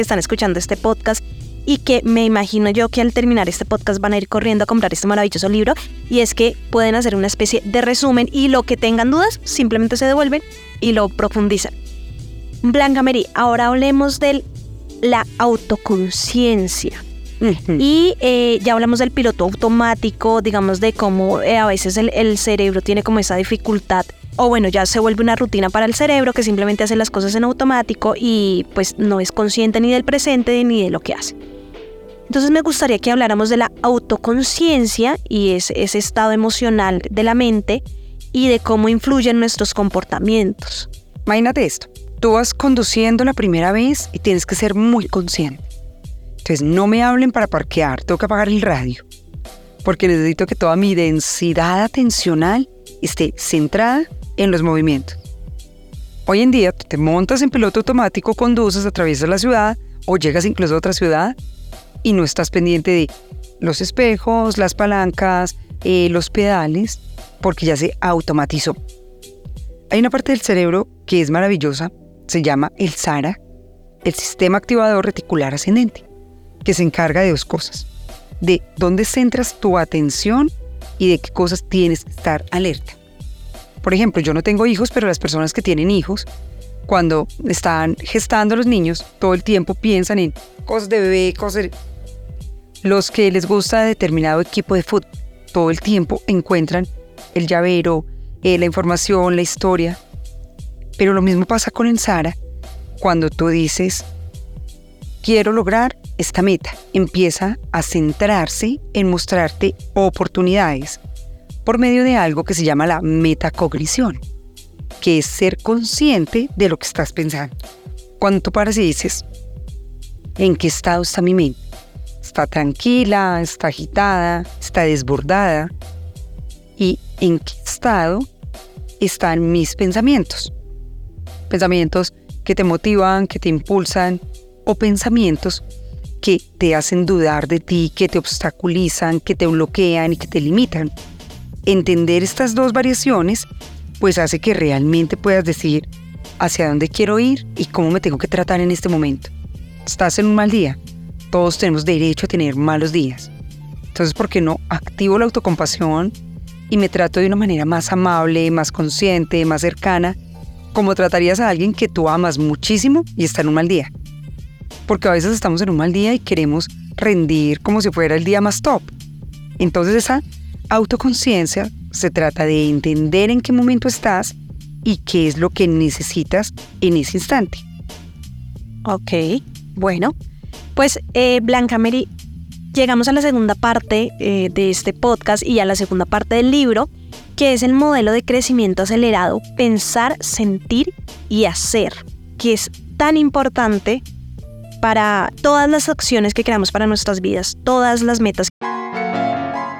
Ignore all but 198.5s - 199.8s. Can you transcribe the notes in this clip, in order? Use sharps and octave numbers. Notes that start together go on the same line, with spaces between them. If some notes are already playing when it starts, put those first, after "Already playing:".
A#3 F#4 G#5 B5 C6 G#6
F#3 A#3 A4 F5 F#5 C#7
A#2 C#4 E5 F5
G1 C#4
G#5 B5 C6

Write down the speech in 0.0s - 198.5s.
están escuchando este podcast y que me imagino yo que al terminar este podcast van a ir corriendo a comprar este maravilloso libro y es que pueden hacer una especie de resumen y lo que tengan dudas simplemente se devuelven y lo profundizan. Blanca Mary, ahora hablemos de la autoconciencia. Y eh, ya hablamos del piloto automático, digamos de cómo eh, a veces el, el cerebro tiene como esa dificultad o bueno, ya se vuelve una rutina para el cerebro que simplemente hace las cosas en automático y pues no es consciente ni del presente ni de lo que hace. Entonces me gustaría que habláramos de la autoconciencia y ese, ese estado emocional de la mente y de cómo influyen nuestros comportamientos. Imagínate esto, tú vas conduciendo la primera vez y tienes que ser muy consciente. Entonces no me hablen para parquear, tengo que apagar el radio, porque necesito que toda mi densidad atencional esté centrada en los movimientos. Hoy en día te montas en piloto automático, conduces, atraviesas la ciudad o llegas incluso a otra ciudad y no estás pendiente de los espejos, las palancas, eh, los pedales, porque ya se automatizó. Hay una parte del cerebro que es maravillosa, se llama el SARA, el sistema activador reticular ascendente, que se encarga de dos cosas, de dónde centras tu atención y de qué cosas tienes que estar alerta. Por ejemplo, yo no tengo hijos, pero las personas que tienen hijos, cuando están gestando los niños, todo el tiempo piensan en cosas de bebé, cosas de... Los que les gusta determinado equipo de fútbol, todo el tiempo encuentran el llavero, eh, la información, la historia. Pero lo mismo pasa con el Sara cuando tú dices, quiero lograr esta meta. Empieza a centrarse en mostrarte oportunidades por medio de algo que se llama la metacognición, que es ser consciente de lo que estás pensando. Cuando tú paras y dices, ¿en qué estado está mi mente? ¿Está tranquila? ¿Está agitada? ¿Está desbordada? ¿Y en qué estado están mis pensamientos? Pensamientos que te motivan, que te impulsan, o pensamientos que te hacen dudar de ti, que te obstaculizan, que te bloquean y que te limitan entender estas dos variaciones, pues hace que realmente puedas decir hacia dónde quiero ir y cómo me tengo que tratar en este momento. Estás en un mal día. Todos tenemos derecho a tener malos días. Entonces, ¿por qué no activo la autocompasión y me trato de una manera más amable, más consciente, más cercana, como tratarías a alguien que tú amas muchísimo y está en un mal día? Porque a veces estamos en un mal día y queremos rendir como si fuera el día más top. Entonces esa Autoconciencia se trata de entender en qué momento estás y qué es lo que necesitas en ese instante. Ok, bueno, pues eh, Blanca Mary, llegamos a la segunda parte eh, de este podcast y a la segunda parte del libro, que es el modelo de crecimiento acelerado, pensar, sentir y hacer, que es tan importante para todas las acciones que creamos para nuestras vidas, todas las metas